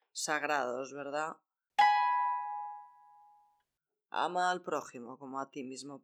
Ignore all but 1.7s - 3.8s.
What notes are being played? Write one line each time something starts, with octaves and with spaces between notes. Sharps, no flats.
G#5 B5